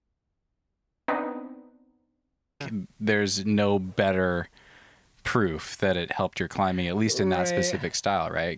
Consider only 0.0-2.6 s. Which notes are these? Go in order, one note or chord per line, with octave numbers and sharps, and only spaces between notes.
B3 C4 D4 D#4 B4